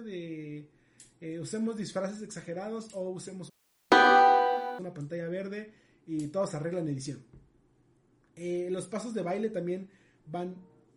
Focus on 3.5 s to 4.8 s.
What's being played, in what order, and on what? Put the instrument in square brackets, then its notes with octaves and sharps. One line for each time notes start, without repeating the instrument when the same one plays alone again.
[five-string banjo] B3 G4